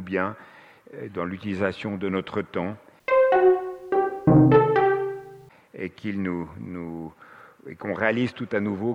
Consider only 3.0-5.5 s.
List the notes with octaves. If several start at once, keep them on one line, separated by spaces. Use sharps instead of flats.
C5
F#4
G4
C3 D#3
A4
G4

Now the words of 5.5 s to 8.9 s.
et qu'il nous, et qu'on réalise tout à nouveau